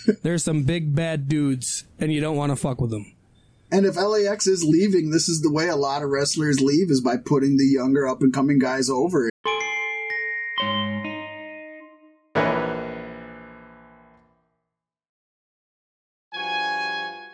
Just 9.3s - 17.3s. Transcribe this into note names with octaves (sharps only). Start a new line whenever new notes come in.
A4 G#5 C6 D7
C7
A#6
G#2 C#5 C6
D#4
A#1 E3 A#4 B4 C#5 D#5
G2 F3 F#4 G#5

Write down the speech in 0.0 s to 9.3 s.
There's some big bad dudes, and you don't want to fuck with them. And if LAX is leaving, this is the way a lot of wrestlers leave is by putting the younger up and coming guys over.